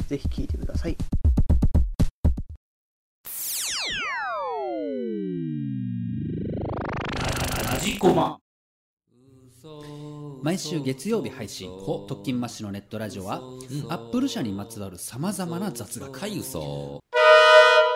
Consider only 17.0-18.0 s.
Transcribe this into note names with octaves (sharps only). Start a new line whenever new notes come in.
A#4 B4 D#5